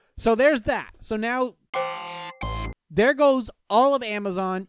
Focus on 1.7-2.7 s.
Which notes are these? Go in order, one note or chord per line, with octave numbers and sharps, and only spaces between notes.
C5 G5 A5 C6 D6
A1 G2 C6